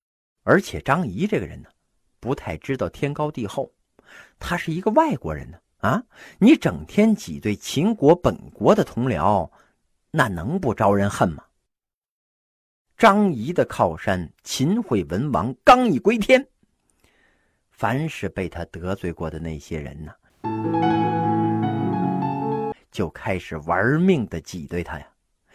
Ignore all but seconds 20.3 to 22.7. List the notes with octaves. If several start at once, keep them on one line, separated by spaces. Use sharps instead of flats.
A2 A5
E3
G#5
A2 F#5
G#5
E3
A2
A2
C#3 F#5
F#3
G#5
C#3
C#3 A5
A3
G#5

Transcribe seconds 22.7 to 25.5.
就开始玩命的挤兑他呀。